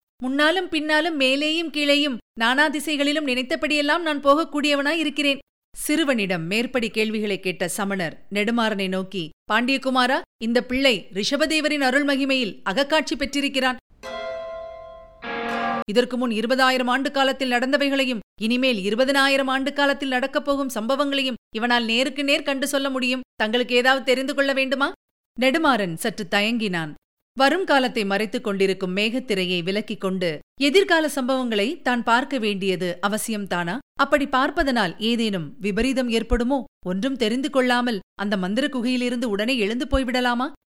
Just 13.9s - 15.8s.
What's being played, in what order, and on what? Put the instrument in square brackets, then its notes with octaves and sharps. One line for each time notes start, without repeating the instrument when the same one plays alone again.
[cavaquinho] C5 E5 F5
[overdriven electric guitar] A#3 C#4
[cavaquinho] C5 D5 G5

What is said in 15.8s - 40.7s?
இதற்கு முன் இருபதாயிரம் ஆண்டு காலத்தில் நடந்தவைகளையும் இனிமேல் இருபதனாயிரம் ஆண்டு காலத்தில் நடக்கப் போகும் சம்பவங்களையும் இவனால் நேருக்கு நேர் கண்டு சொல்ல முடியும். தங்களுக்கு ஏதாவது தெரிந்து கொள்ள வேண்டுமா? நெடுமாறன் சற்று தயங்கினான். வரும் காலத்தை மறைத்துக் கொண்டிருக்கும் மேகத்திரையை விலக்கிக் கொண்டு எதிர்கால சம்பவங்களை தான் பார்க்க வேண்டியது அவசியம்தானா? அப்படி பார்ப்பதனால் ஏதேனும் விபரீதம் ஏற்படுமோ? ஒன்றும் தெரிந்து கொள்ளாமல் அந்த மந்திர குகையிலிருந்து உடனே எழுந்து போய்விடலாமா?